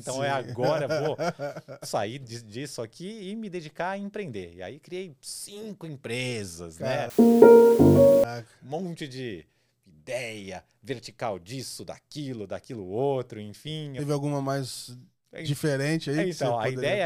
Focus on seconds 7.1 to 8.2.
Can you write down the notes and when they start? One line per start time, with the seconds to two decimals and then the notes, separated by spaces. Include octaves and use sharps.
7.18 A#3
7.42 A#4
7.79 G1
7.95 C#5